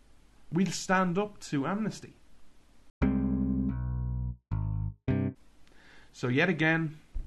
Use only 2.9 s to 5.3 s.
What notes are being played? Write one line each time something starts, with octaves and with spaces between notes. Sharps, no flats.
C2 G3 G#3 C4
B1
G#1
G2 C3